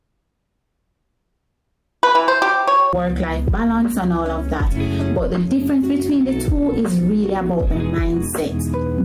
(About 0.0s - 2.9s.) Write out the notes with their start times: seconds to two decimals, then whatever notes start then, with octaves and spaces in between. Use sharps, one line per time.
2.03 B4
2.15 E3
2.28 C5
2.42 G4
2.67 C#5